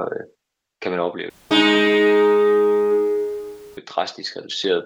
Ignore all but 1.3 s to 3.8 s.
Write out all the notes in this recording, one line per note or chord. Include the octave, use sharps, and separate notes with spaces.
G#3 D#4